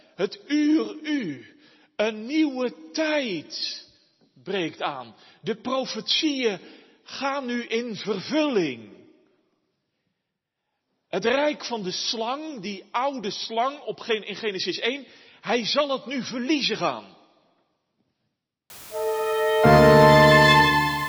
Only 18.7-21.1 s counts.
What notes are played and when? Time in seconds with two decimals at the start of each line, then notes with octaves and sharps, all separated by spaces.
18.94 A4 D#5
19.64 D2 A#3 F5 A5 C6